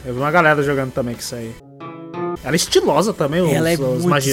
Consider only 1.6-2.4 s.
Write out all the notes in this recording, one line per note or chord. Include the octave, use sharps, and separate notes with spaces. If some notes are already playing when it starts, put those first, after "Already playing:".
Already playing: C#3
E3
F3